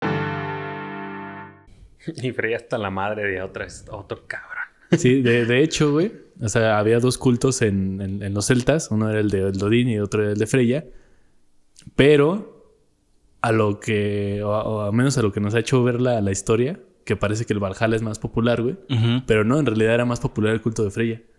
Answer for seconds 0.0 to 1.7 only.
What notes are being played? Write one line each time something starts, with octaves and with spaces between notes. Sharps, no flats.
G2 D3 E3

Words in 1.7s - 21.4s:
Y Freya hasta la madre de otra, otro cabrón. Sí, de, de hecho, güey. O sea, había dos cultos en, en- en los celtas. Uno era el de Odín y otro era el de Freya. Pero a lo que, o, a- o a menos a lo que nos ha hecho ver la, la historia, que parece que el Valhalla es más popular, güey. Pero no, en realidad era más popular el culto de Freya.